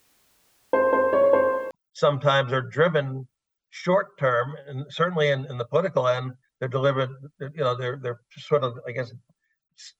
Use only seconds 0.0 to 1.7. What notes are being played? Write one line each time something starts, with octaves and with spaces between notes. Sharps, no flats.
C5
C5
C#5
C5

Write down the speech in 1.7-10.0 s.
sometimes are driven short term, and certainly in, in the political end, they're delivered. You know, they're they're sort of I guess